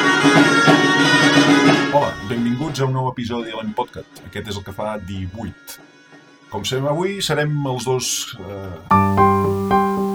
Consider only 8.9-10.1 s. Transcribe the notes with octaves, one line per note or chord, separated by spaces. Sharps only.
G2 A5 D6
G3 G5 C6
G3
G3 G5 C6
G3